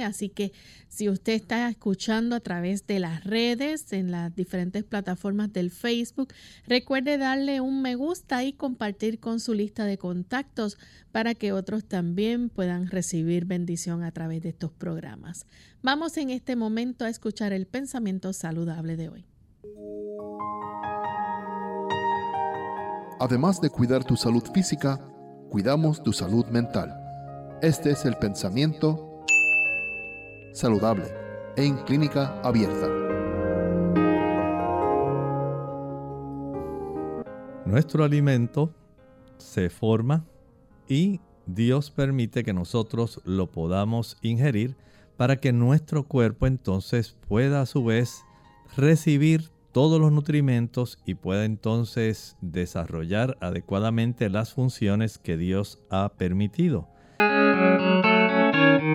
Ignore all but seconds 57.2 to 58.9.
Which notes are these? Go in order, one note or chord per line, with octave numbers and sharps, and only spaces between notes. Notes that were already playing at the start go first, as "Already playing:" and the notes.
Already playing: G#3 G#4
C#4
F#3
F#3
F#3 A3 A4
C#4
D#3 C#4 C#5
D#3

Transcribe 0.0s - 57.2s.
Así que si usted está escuchando a través de las redes, en las diferentes plataformas del Facebook, recuerde darle un me gusta y compartir con su lista de contactos para que otros también puedan recibir bendición a través de estos programas. Vamos en este momento a escuchar el pensamiento saludable de hoy. Además de cuidar tu salud física, cuidamos tu salud mental. Este es el pensamiento saludable en clínica abierta. Nuestro alimento se forma y Dios permite que nosotros lo podamos ingerir para que nuestro cuerpo entonces pueda a su vez recibir todos los nutrimentos y pueda entonces desarrollar adecuadamente las funciones que Dios ha permitido.